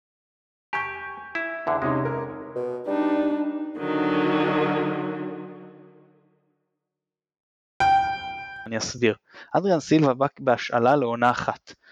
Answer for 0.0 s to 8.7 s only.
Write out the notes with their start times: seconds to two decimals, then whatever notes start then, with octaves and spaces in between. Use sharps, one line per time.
0.73 G4 G#5 C#6 G6
1.35 E4
1.67 E2 D3
1.82 C3 G#3 C#4 D#4
2.05 A#4
2.55 B2
2.87 G3 D4 D#4
3.78 D3 D#3 F#3
7.80 G5